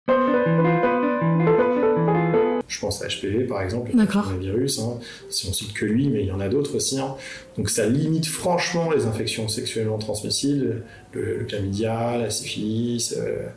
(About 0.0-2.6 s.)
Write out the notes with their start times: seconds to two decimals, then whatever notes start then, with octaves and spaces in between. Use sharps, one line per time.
0.08 B3 C5
0.28 D4
0.34 B4
0.46 E3
0.58 B4
0.64 F4
0.83 B3 B4
1.03 D4
1.21 E3
1.40 F4
1.47 A4
1.58 B3 B4
1.76 D4
1.83 A4
1.96 E3
2.08 G#4
2.15 F4
2.34 B3 A4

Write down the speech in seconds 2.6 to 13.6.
Je pense à HPV par exemple, le virus, hein, si on cite que lui, mais il y en a d'autres aussi. Hein. Donc ça limite franchement les infections sexuellement transmissibles, le, le chlamydia, la syphilis